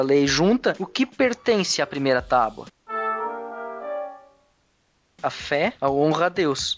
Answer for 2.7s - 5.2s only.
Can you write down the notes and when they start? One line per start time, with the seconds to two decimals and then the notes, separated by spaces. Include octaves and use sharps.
2.89 A3 E4 G4 A4
3.19 A#3 D4 G4 A#4
3.49 A#3 E4 G4 A#4
3.80 C#4 G4 D5